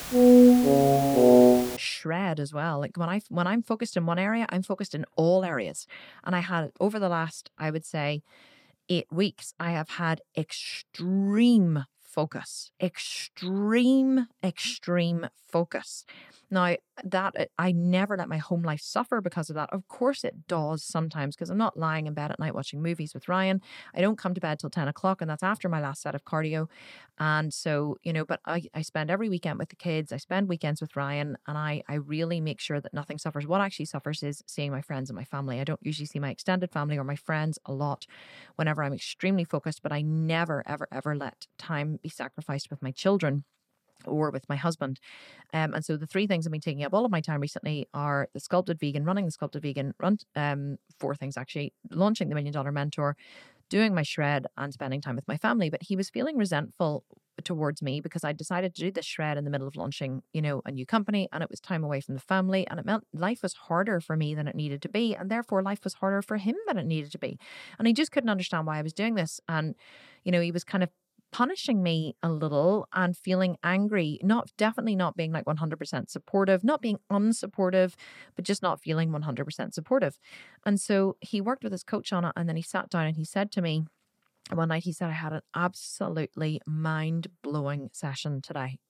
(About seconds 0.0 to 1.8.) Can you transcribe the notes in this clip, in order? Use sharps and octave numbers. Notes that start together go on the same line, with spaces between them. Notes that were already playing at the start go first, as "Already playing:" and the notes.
B3
C#3
B2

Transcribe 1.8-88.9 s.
shred as well. Like when I when I'm focused in one area, I'm focused in all areas. And I had over the last, I would say, eight weeks, I have had extreme focus, extreme, extreme focus. Now, that I never let my home life suffer because of that. Of course, it does sometimes because I'm not lying in bed at night watching movies with Ryan. I don't come to bed till 10 o'clock, and that's after my last set of cardio. And so, you know, but I, I spend every weekend with the kids, I spend weekends with Ryan, and I, I really make sure that nothing suffers. What actually suffers is seeing my friends and my family. I don't usually see my extended family or my friends a lot whenever I'm extremely focused, but I never, ever, ever let time be sacrificed with my children or with my husband. Um, and so the three things I've been taking up all of my time recently are the sculpted vegan, running the sculpted vegan, run um, four things actually, launching the million dollar mentor, doing my shred and spending time with my family. But he was feeling resentful towards me because I decided to do this shred in the middle of launching, you know, a new company and it was time away from the family and it meant life was harder for me than it needed to be and therefore life was harder for him than it needed to be. And he just couldn't understand why I was doing this and you know, he was kind of punishing me a little and feeling angry, not definitely not being like 100% supportive, not being unsupportive, but just not feeling 100% supportive. And so he worked with his coach on it and then he sat down and he said to me, one night he said, I had an absolutely mind blowing session today.